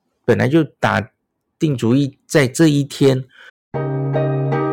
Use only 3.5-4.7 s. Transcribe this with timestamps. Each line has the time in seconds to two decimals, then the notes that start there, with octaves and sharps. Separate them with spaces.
3.74 C#3 D#4 G4 A#4 D#5
4.13 D#4 G4 A#4 D#5
4.51 D#4 G4 A#4 D#5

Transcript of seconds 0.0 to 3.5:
本来就打定主意，在这一天，